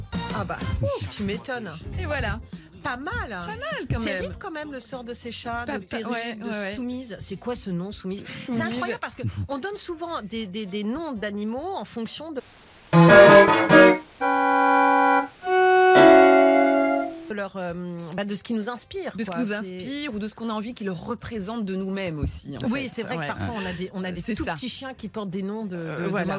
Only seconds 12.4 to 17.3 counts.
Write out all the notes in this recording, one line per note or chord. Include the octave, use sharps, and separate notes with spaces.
E3
A2 G3 A#3
G3 E4 A4
G#2
F#3 A#3 D#4
C#4 B4 G5
F#4 F#5
C#4 E4 A4 B4 D5 E5 F5